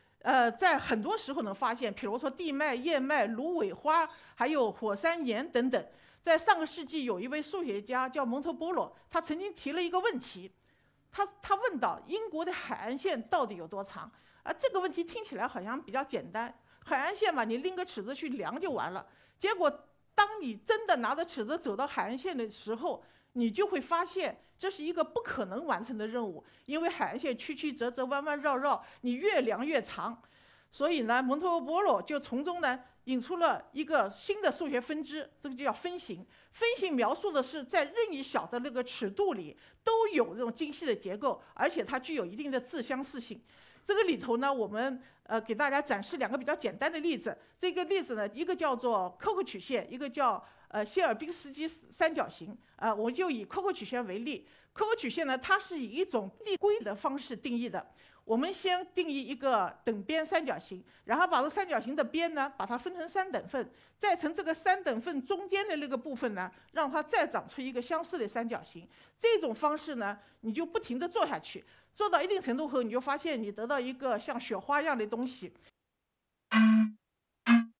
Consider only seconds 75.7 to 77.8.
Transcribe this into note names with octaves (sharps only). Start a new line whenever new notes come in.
A3
A#3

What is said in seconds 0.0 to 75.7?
呃，在很多时候能发现，比如说地脉、叶脉、芦苇花，还有火山岩等等。在上个世纪，有一位数学家叫蒙特波罗，他曾经提了一个问题，他他问到英国的海岸线到底有多长？啊，这个问题听起来好像比较简单，海岸线嘛，你拎个尺子去量就完了。结果，当你真的拿着尺子走到海岸线的时候，你就会发现这是一个不可能完成的任务，因为海岸线曲曲折折、弯弯绕绕，你越量越长。所以呢，蒙托波罗就从中呢引出了一个新的数学分支，这个就叫分形。分形描述的是在任意小的那个尺度里都有这种精细的结构，而且它具有一定的自相似性。这个里头呢，我们呃给大家展示两个比较简单的例子。这个例子呢，一个叫做 COCO 曲线，一个叫呃谢尔宾斯基三角形。呃，我就以 COCO 曲线为例。COCO 曲线呢，它是以一种递归的方式定义的。我们先定义一个等边三角形，然后把这三角形的边呢，把它分成三等份，再从这个三等份中间的那个部分呢，让它再长出一个相似的三角形。这种方式呢，你就不停地做下去。做到一定程度后，你就发现你得到一个像雪花一样的东西。